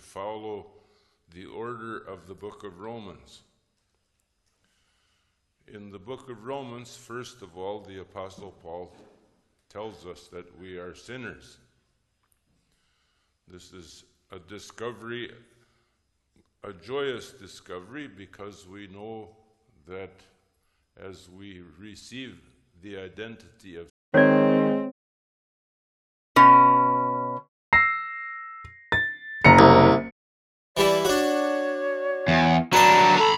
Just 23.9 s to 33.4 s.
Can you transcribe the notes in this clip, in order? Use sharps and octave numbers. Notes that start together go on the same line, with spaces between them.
D#3 G#3 C4 C#5 D5
B2 C#4
E6 A#6 C7
A6
F#1 A#5 C#7
C2
E3 G3 E4 D5
D4 F#4 C#5
E2
F#3 D4 B4 A5 A#5
A4 A#5 B5